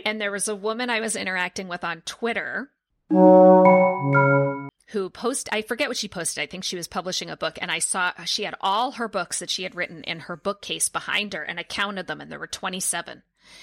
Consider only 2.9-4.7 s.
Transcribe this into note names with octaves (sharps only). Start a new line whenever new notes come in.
F#3 D#4
G5 B5 C#7
C#3
B5 F6 C#7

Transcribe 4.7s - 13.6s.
who post I forget what she posted. I think she was publishing a book and I saw she had all her books that she had written in her bookcase behind her and I counted them and there were 27.